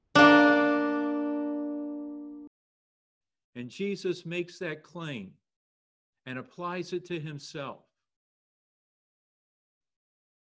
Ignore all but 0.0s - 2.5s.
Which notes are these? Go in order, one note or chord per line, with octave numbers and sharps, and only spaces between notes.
A#3 D4